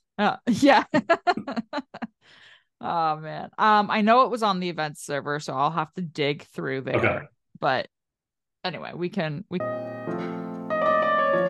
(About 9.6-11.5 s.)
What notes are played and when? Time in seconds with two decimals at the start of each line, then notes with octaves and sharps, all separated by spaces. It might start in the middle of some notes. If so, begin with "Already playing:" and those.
Already playing: A#2 G3 C4 D#5
10.07 F3 A3 C4
10.70 D#5
10.81 D5
10.86 D#5
11.02 D5
11.18 C#5
11.33 F3 C#5